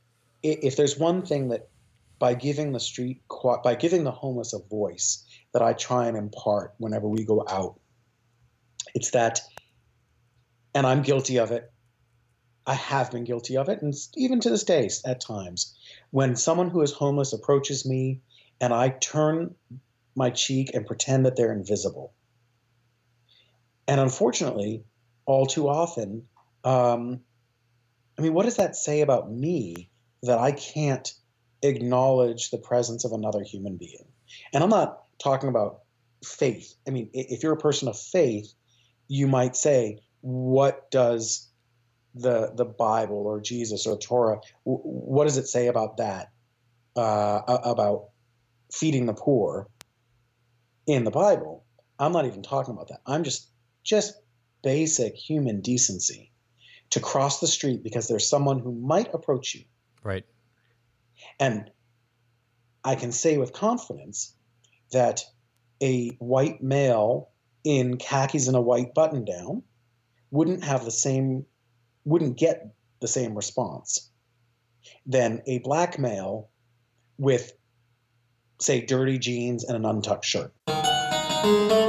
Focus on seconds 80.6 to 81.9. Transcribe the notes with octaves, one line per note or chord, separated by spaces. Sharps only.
D#3
F#5
D#4
D#4
G#3
A3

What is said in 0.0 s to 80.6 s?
if, if there's one thing that by giving the street by giving the homeless a voice that I try and impart whenever we go out, it's that, and I'm guilty of it. I have been guilty of it, and even to this day, at times, when someone who is homeless approaches me and I turn my cheek and pretend that they're invisible. And unfortunately, all too often, um, I mean, what does that say about me that I can't acknowledge the presence of another human being? And I'm not talking about faith. I mean, if you're a person of faith, you might say, what does the the Bible or Jesus or Torah, what does it say about that? Uh, about feeding the poor in the Bible. I'm not even talking about that. I'm just just basic human decency to cross the street because there's someone who might approach you. Right. And I can say with confidence that a white male in khakis and a white button down wouldn't have the same wouldn't get the same response than a black male with say dirty jeans and an untucked shirt.